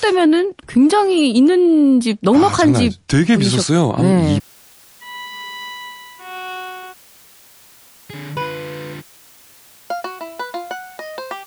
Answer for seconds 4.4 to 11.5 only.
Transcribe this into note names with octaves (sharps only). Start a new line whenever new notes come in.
B5
F#4
D3 G#4
D3 F4 B4
F5
F#4
E4
B4
F4
F#5
D#5
C5
G4